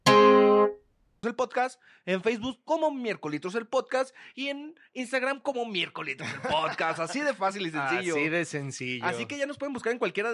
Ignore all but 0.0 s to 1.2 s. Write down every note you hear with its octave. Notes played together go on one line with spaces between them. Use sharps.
G#3 C4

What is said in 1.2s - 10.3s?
el Podcast, en Facebook como Miércolitros el Podcast y en Instagram como Miércolitros el Podcast. Así de fácil y sencillo. Así de sencillo. Así que ya nos pueden buscar en cualquiera